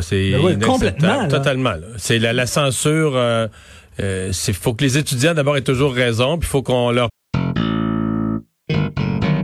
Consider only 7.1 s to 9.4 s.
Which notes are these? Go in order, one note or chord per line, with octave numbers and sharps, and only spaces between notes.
F1
A1
G1 D2 D#3
F#1 A2
G1 D#3 F#3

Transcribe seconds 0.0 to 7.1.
C'est ben complètement. Totalement. C'est la, la, censure. Euh, euh, c'est faut que les étudiants d'abord aient toujours raison, puis il faut qu'on leur